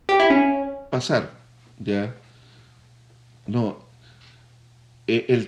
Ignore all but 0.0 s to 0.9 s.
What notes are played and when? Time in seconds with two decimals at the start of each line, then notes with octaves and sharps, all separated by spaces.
0.09 G4
0.19 E4
0.30 C#4